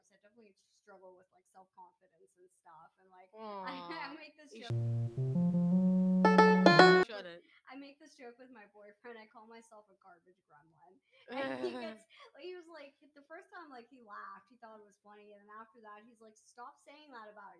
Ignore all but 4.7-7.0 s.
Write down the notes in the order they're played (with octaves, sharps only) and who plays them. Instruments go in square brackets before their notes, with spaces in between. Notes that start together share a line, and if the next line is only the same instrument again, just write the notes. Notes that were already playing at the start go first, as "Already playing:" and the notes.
Already playing: [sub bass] A#2
C3
F3
F3
F#3
[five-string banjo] A4
A4
F4
[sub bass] D#3
[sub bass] F3 [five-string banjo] F#4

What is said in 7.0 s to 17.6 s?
With, shouldn't. I make this joke with my boyfriend. I call myself a garbage gremlin. And he gets like, he was like the first time like he laughed. He thought it was funny, and then after that he's like, "Stop saying that about